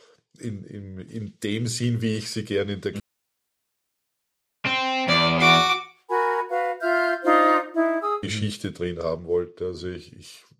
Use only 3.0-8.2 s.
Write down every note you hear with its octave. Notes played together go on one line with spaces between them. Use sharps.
C4
E2 D5
F#4 D6
F#4 A#4 G#5 B5
F#4 B4 F5
F4 E5 F6 G6
D4 D#4 F4 C5
D#4 E4
G#4 D#6 E6